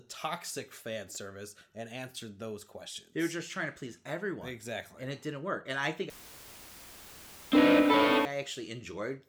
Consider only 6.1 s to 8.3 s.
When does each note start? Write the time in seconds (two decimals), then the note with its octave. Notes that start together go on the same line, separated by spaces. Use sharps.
7.53 C4 D4 D#4 B4
7.90 A4 C#5 B5